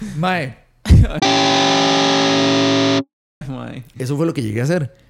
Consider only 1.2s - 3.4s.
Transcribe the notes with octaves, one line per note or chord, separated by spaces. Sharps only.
C#4 G4